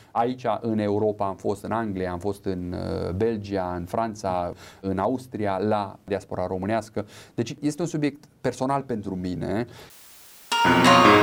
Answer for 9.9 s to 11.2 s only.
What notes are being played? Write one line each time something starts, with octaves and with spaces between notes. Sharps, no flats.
A#4
B1 F2 F#6
F4 C#5 D#5
G#2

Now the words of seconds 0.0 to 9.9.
Aici în Europa am fost în Anglia, am fost în uh, Belgia, în Franța, în Austria, la diaspora românească. Deci este un subiect personal pentru mine,